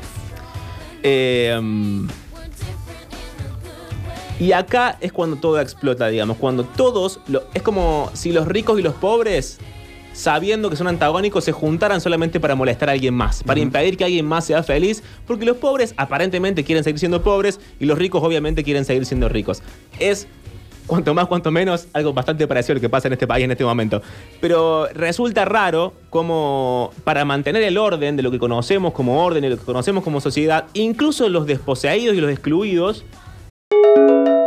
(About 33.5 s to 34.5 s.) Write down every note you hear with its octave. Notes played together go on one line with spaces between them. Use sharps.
G#4
E5
C#4
B4
E5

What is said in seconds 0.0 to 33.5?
Eh, y acá es cuando todo explota, digamos, cuando todos, lo- es como si los ricos y los pobres, sabiendo que son antagónicos, se juntaran solamente para molestar a alguien más, para impedir que alguien más sea feliz, porque los pobres aparentemente quieren seguir siendo pobres y los ricos obviamente quieren seguir siendo ricos. Es cuanto más, cuanto menos, algo bastante parecido a lo que pasa en este país en este momento. Pero resulta raro como para mantener el orden de lo que conocemos como orden y lo que conocemos como sociedad, incluso los desposeídos y los excluidos